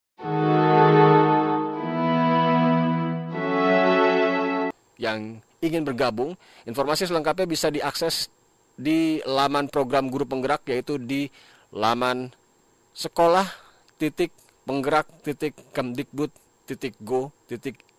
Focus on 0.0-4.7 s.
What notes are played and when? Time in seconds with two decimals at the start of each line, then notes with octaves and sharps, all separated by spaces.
0.23 D#3 G#3 D#4 F#4 A4
1.77 E3 B3 E4
3.32 F#3 C#4 F#4 A4 E5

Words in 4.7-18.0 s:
yang ingin bergabung, informasi selengkapnya bisa diakses di laman program guru penggerak yaitu di laman sekolah titik penggerak titik kemdikbud titik go titik